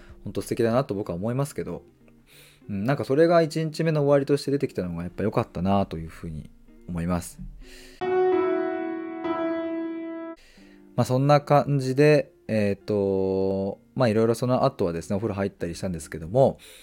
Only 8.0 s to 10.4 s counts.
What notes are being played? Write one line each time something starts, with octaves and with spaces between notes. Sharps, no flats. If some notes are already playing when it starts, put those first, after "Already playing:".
F#4
E4
E4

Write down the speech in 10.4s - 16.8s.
まあそんな感じで、えっ、ー、と、まあいろいろその後はですね、お風呂入ったりしたんですけども、